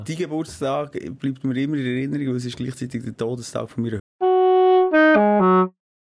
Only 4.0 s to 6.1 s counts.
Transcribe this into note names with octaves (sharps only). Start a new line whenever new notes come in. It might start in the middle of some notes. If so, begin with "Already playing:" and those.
F#4
D#4
G#3
F#3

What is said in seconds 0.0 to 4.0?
die Geburtstag bleibt mir immer in Erinnerung, weil es ist gleichzeitig der Todestag von meiner